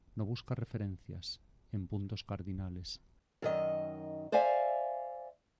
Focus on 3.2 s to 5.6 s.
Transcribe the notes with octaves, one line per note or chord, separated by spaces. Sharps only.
F#2 D#3 D#5
C5 D5 E5 F5 G#5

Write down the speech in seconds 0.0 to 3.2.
no busca referencias en puntos cardinales,